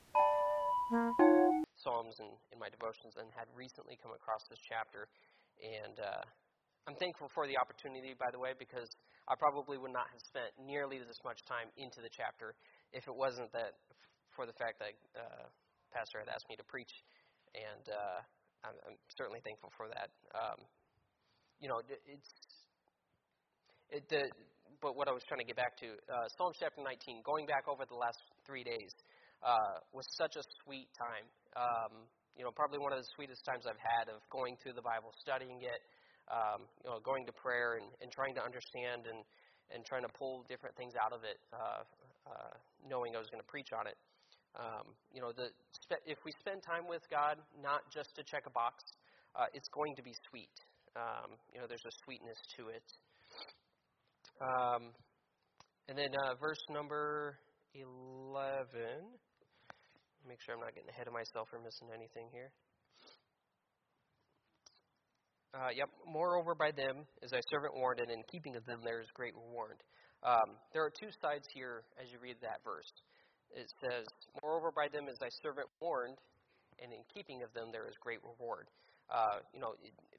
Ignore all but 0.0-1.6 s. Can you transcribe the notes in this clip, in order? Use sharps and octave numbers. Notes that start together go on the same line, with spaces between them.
D5 G5 A5 B5
A#3
D#4 F4 C#5 F#5 G5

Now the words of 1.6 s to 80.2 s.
Psalms in, in my devotions and had recently come across this chapter. And uh, I'm thankful for the opportunity, by the way, because I probably would not have spent nearly this much time into the chapter if it wasn't that for the fact that uh, Pastor had asked me to preach, and uh, I'm, I'm, certainly thankful for that. Um, you know, it's it. The, but what I was trying to get back to, uh, Psalms chapter 19, going back over the last three days, uh, was such a sweet time. Um, you know, probably one of the sweetest times I've had of going through the Bible, studying it, um, you know, going to prayer and, and trying to understand and and trying to pull different things out of it, uh, uh, knowing I was going to preach on it. Um, you know, the, if we spend time with God, not just to check a box, uh, it's going to be sweet. Um, you know, there's a sweetness to it. Um, and then uh, verse number 11. Make sure I'm not getting ahead of myself or missing anything here. Uh, yep. Moreover, by them is thy servant warned, and in keeping of them there is great reward. Um, there are two sides here as you read that verse it says, Moreover, by them is thy servant warned, and in keeping of them there is great reward. Uh, you know, it,